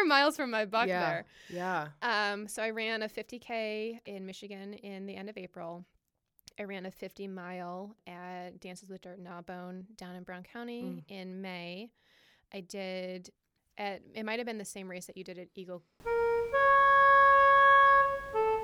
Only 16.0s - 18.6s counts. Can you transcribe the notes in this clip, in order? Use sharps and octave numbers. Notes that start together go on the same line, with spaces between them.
A#4
C#5
A4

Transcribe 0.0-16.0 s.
miles from my buck yeah. there. Yeah. Um, so I ran a 50K in Michigan in the end of April. I ran a 50 mile at Dances with Dirt and Gnawbone down in Brown County Mm. in May. I did at it might have been the same race that you did at Eagle